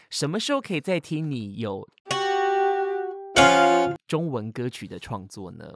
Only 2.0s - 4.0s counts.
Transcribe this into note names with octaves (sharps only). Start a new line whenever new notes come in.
F#4 G4
F3 C#4 F4 F5 F#5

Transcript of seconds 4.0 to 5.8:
中文歌曲的创作呢？